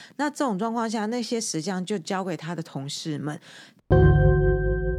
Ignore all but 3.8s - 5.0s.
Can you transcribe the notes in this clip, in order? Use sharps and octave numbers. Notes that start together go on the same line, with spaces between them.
G#1 D2 E3 F#4 C5 G6